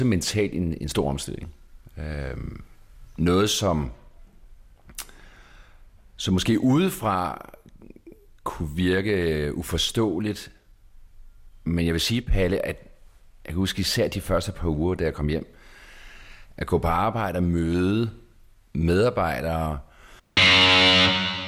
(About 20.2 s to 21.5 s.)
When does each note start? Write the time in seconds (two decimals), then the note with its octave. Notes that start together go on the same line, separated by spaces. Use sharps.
20.38 F#2